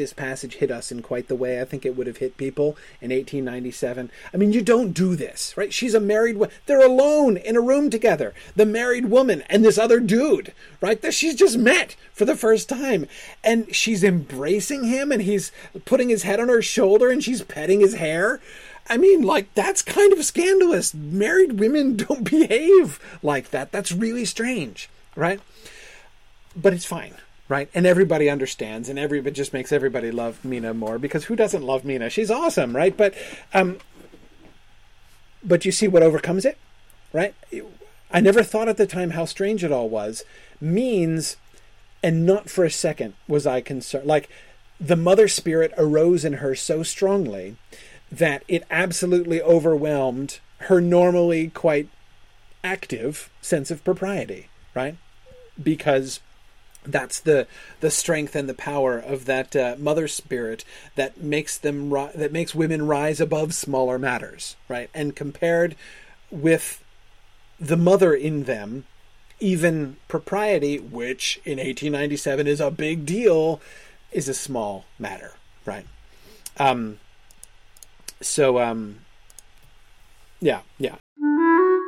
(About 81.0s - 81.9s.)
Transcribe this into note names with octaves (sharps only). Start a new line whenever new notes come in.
D4
E4
F#4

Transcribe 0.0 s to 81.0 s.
this passage hit us in quite the way I think it would have hit people in 1897. I mean, you don't do this, right? She's a married woman. They're alone in a room together. The married woman and this other dude, right? That she's just met for the first time. And she's embracing him and he's putting his head on her shoulder and she's petting his hair. I mean, like, that's kind of scandalous. Married women don't behave like that. That's really strange, right? But it's fine right? And everybody understands, and everybody just makes everybody love Mina more because who doesn't love Mina? She's awesome, right? But, um, but you see what overcomes it, right? I never thought at the time how strange it all was. Means, and not for a second was I concerned. Like the mother spirit arose in her so strongly that it absolutely overwhelmed her normally quite active sense of propriety, right? Because that's the the strength and the power of that uh, mother spirit that makes them ri- that makes women rise above smaller matters right? And compared with the mother in them even propriety which in 1897 is a big deal is a small matter right? Um so um yeah yeah.